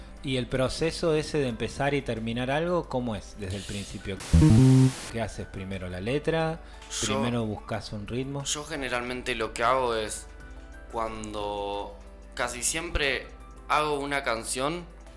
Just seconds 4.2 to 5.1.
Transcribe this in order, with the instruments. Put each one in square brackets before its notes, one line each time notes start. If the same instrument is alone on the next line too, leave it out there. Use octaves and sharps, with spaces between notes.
[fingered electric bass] E2
D#3
A2
C3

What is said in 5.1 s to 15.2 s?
¿Qué haces? ¿Primero la letra? Yo- ¿Primero buscas un ritmo? Yo generalmente lo que hago es cuando casi siempre hago una canción